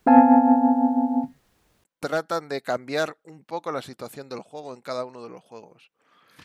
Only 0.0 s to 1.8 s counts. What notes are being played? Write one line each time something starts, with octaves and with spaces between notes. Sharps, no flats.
B3 C4 F5 G#5 A5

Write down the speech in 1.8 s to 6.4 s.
tratan de cambiar un poco la situación del juego en cada uno de los juegos.